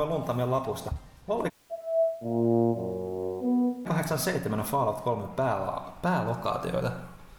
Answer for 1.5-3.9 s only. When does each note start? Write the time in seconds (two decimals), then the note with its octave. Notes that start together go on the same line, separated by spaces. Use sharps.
1.71 E5
2.23 A#2
2.74 F#2
3.40 B3